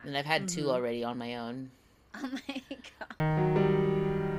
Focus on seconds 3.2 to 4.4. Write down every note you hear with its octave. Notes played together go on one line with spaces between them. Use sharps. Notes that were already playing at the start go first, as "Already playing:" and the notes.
Already playing: D#3
F#3
G3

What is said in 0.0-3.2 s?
And I've had two Mhm. already on my own. Oh my god.